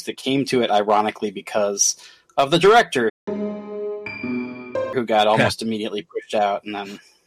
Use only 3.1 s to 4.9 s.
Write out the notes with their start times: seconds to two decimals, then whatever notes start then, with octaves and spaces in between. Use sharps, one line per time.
3.27 G#3
4.06 D7
4.23 B2
4.75 C5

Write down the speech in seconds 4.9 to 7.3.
who got almost immediately pushed out, and then